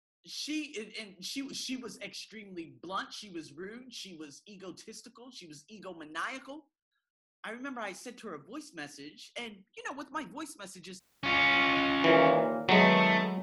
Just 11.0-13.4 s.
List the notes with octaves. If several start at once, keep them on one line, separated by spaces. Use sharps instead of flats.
C#4 F4
D#2 A#2 E3 A#3
D#3 F#3 G#3 A3 B3